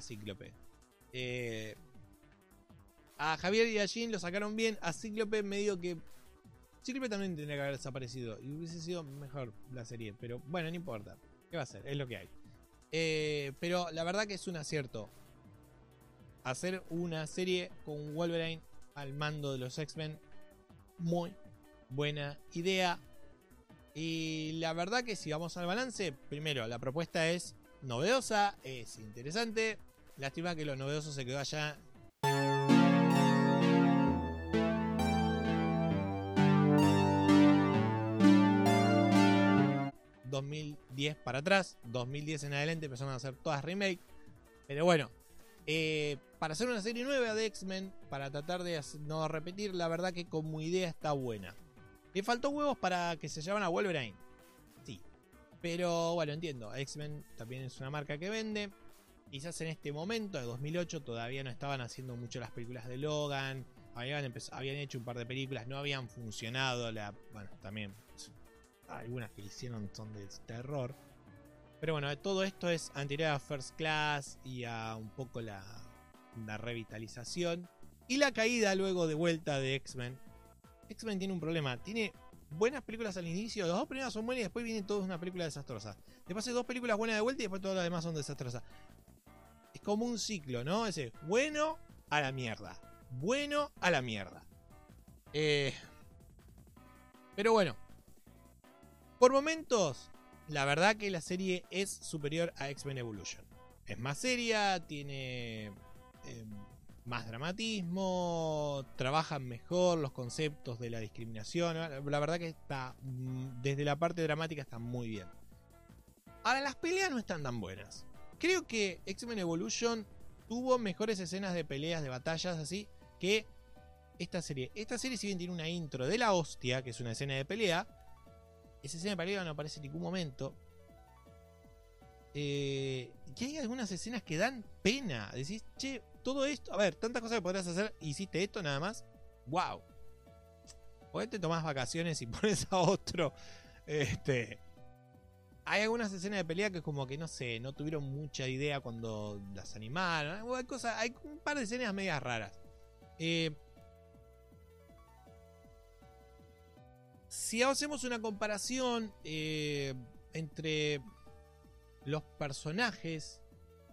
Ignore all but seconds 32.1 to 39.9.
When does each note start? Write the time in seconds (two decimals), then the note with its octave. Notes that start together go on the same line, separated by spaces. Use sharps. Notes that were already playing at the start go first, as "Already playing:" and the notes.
32.23 C#3 A5
32.69 F3 A#3 C#4
33.10 A#5
33.15 C#3 A5
33.61 F3 A#3 C#4
34.07 E2
34.53 E3 A3
34.99 E2 G5
35.45 E3 A3
35.91 G2
36.36 D3 G3 D4
36.78 A#5
36.82 G2 A5
37.28 D3 G3 D4
37.74 A2
38.20 G3 D4
38.66 A2 F5
39.12 G3 D4
39.58 C#3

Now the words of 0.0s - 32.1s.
Cíclope. Eh, a Javier y a Jean lo sacaron bien. A Cíclope medio que... Cíclope también tendría que haber desaparecido. Y hubiese sido mejor la serie. Pero bueno, no importa. ¿Qué va a ser? Es lo que hay. Eh, pero la verdad que es un acierto. Hacer una serie con Wolverine al mando de los X-Men. Muy buena idea. Y la verdad que si vamos al balance, primero, la propuesta es novedosa, es interesante. Lástima que lo novedoso se quedó allá